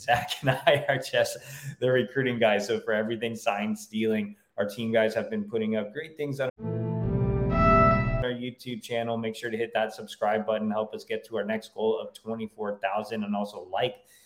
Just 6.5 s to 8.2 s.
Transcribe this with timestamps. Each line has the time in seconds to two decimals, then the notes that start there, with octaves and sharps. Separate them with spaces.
6.60 A#2 E3 A3
7.03 A#1 E2 C3 G3 A3
7.52 D#1 G#1 E5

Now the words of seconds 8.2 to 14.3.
our YouTube channel. Make sure to hit that subscribe button, help us get to our next goal of 24,000 and also like